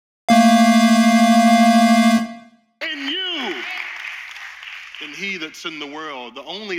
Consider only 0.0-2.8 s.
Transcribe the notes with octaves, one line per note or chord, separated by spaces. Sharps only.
A3 A#3 F5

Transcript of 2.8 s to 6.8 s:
in you than he that's in the world. The only